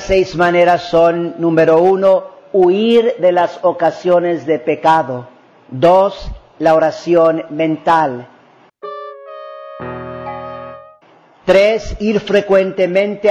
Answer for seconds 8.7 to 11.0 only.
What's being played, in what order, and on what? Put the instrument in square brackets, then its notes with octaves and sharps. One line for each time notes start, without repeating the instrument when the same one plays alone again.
[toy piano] G#4 [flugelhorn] C#5 [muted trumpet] D5
[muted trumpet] D#5
[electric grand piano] E2 B2
[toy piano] F#5 G#5